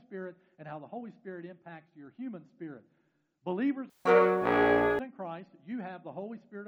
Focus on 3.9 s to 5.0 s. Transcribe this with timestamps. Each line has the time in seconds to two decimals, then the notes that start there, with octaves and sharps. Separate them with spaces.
4.05 F#3 F#4 A#4 D5
4.43 A#1 D4 G#4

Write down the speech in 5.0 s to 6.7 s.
in Christ, you have the Holy Spirit